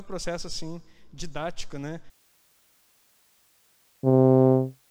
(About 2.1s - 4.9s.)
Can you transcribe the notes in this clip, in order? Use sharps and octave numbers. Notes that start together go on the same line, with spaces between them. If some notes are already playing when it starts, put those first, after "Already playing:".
C3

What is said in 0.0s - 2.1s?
o processo assim didático, né?